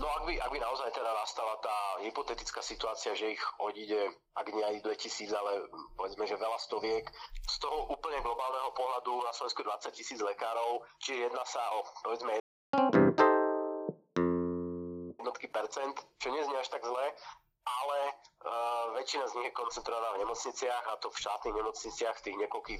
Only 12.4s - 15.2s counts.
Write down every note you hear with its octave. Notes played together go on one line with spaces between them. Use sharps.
C4 C#4
E2 G2 C3
D#4 G4 A4 C5 D#5 E5
F2